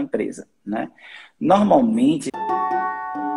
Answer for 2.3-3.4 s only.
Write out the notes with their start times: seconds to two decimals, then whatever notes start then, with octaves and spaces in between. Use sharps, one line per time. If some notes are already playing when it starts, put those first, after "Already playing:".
2.34 A5
2.49 F#4
2.71 F#4
3.15 D4